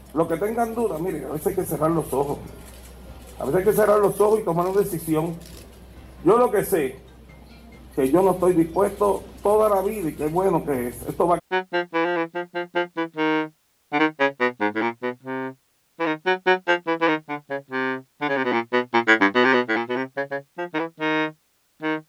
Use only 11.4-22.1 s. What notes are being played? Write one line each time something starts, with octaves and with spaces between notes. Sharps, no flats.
F#3
F3
E3
F3
E3
F3
F3
F3
E3
D#3
D3
D#3
C#3
B2
G#2
A2
A#2
B2
C3
E3
D#3
F#3
F#3
F3
E3
E3
D#3
D3
C#3
C3
D3
C#3
C3
B2
A#2
B2
A#2
A2
G2
B2
C3
B2
A2
A#2
B2
C3
C#3
C#3
F3
D#3
E3
D#3
D#3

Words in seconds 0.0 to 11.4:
los que tengan dudas, miren, a veces hay que cerrar los ojos. A veces hay que cerrar los ojos y tomar una decisión. Yo lo que sé, que yo no estoy dispuesto toda la vida y qué bueno que esto va a